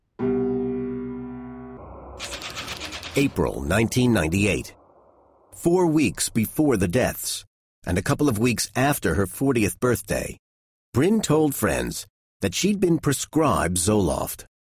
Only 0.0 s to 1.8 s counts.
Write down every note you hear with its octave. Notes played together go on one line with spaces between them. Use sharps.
C2 B2 G3